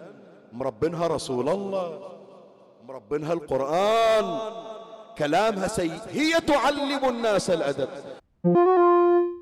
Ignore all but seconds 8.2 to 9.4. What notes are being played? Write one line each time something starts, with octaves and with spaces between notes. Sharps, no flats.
F3
F4
F#4
F4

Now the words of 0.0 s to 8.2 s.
مربنها رسول الله. مربنها القرآن. كلامها سيد هي تعلم الناس الأدب.